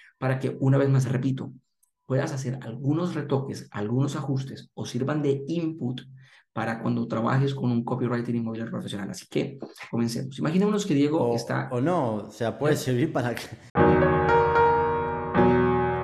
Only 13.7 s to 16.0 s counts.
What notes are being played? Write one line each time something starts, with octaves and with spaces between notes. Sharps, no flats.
F#1 E2 D#3 F#3
C#5
A#4
A#4
E2 B2 F#3